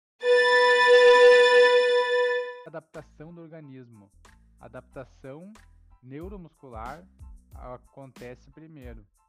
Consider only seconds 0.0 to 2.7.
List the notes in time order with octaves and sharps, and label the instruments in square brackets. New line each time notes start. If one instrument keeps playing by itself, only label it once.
[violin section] B4 A6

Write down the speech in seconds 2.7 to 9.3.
adaptação do organismo. Adaptação neuromuscular acontece primeiro,